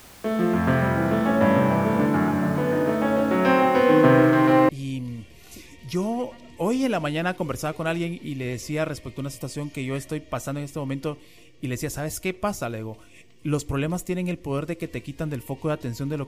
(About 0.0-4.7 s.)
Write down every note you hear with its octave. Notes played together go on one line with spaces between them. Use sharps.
A3
F3
F2
C3
G3
E3
A3
C#4
G2
C3
E3
A3
D3
F#2
F#2
D3
B3
D#4
A3
C#4
C#4
F#3
C4
C4
B3
D#3
C3
D#3
C4
C4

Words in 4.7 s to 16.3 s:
y, yo hoy en la mañana conversaba con alguien y le decía respecto a una situación que yo estoy pasando en este momento y le decía, ¿sabes qué pasa? Le digo, los problemas tienen el poder de que te quitan del foco de atención de lo